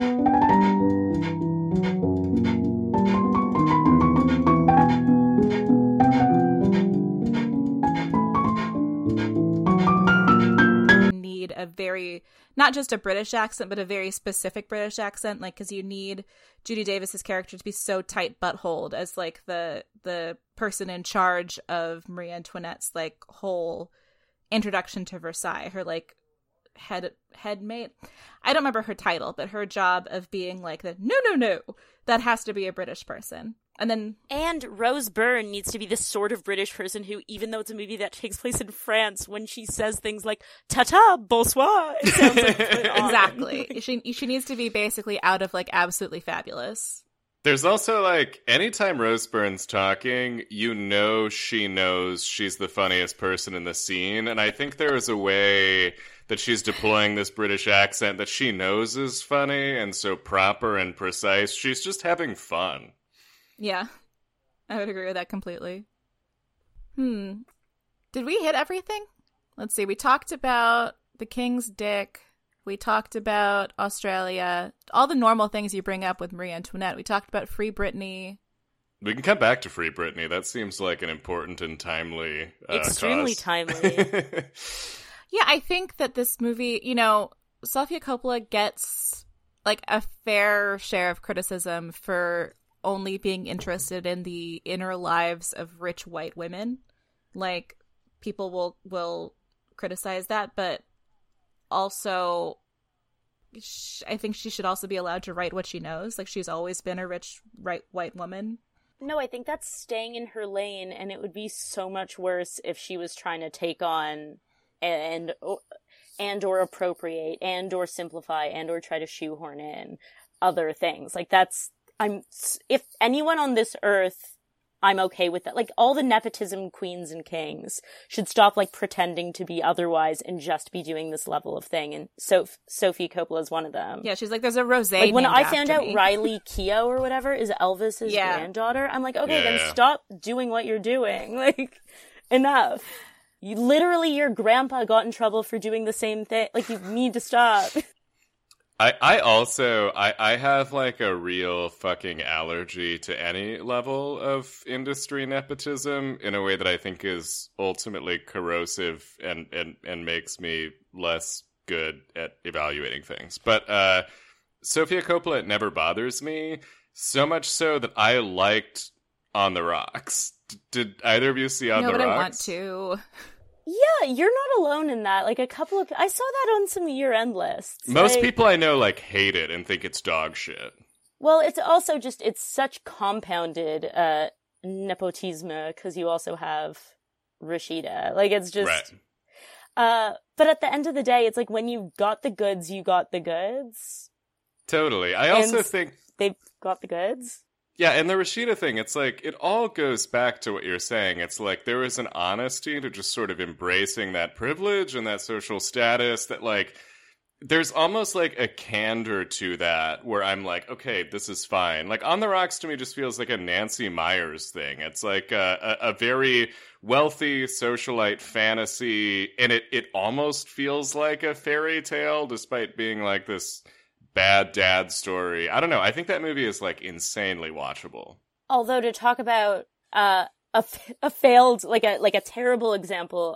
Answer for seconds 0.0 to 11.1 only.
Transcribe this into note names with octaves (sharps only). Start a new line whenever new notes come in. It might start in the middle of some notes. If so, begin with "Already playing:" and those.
Already playing: B3
D4
G5
G#5
A5
G3 A#5
G2
E3
E3
F#3
F#2
A#2
A#2
G3 A5
C6
B3
C#6
D#3 C6
B5
E2 C6
C#6
C4 C#6
E3 C#6
G5
B2 G#5
B2
G#3
B2
C3 G5
F#5
F3
G3
D3
A#3
C#4
E3 G#5
A3 B5
C#6
A3 C6
D4
A2
E3
F#3 C#6
D6
F#3
F6
A#2 E6
A#2 G6
G3 G#6